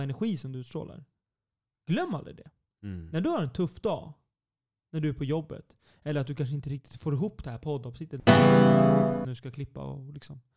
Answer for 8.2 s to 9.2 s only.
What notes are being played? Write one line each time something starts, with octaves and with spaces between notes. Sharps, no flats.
C#3 E3 G3 B3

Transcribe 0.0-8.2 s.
energi som du utstrålar. Glöm aldrig det. Mm. När du har en tuff dag, när du är på jobbet, eller att du kanske inte riktigt får ihop det här poddavsnittet